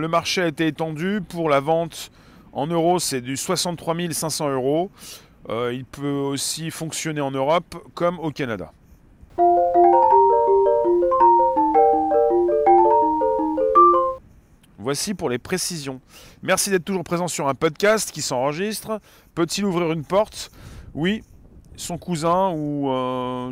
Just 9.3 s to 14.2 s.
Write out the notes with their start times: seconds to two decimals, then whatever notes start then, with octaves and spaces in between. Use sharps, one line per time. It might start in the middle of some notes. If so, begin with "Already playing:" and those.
9.38 F4 F5
9.57 C5
9.74 F4 F5
9.84 G5
9.93 C5 A#5
10.02 A5
10.11 G4 A#5
10.30 A#4 D5
10.47 G4
10.66 A#4 D5
10.84 F4
11.02 C5
11.11 C6
11.20 F4 A#5
11.39 C5
11.56 D#4 A5
11.74 A#4 D5 G5
11.93 D#4
12.11 A#4 D5
12.30 F4
12.48 A4 D5
12.66 F4 G5
12.78 A5
12.85 A4 D5
12.90 A#5
13.02 D#4
13.21 A4 C5
13.39 D#4
13.57 A4 C5
13.75 F4 D6
13.93 C5 C6